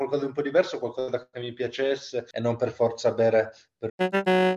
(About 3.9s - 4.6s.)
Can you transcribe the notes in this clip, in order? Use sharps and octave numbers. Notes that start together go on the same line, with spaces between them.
F#3
G3
F#3